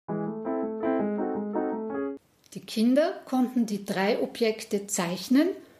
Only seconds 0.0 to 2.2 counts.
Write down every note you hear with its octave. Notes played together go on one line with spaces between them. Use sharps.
E3 G#3
A3
C4 E4 A4
A3
C4 E4 A4
G#3
C4 D#4 F#4 A4
G#3
C4 D#4 F#4 A4
A3
C#4 G#4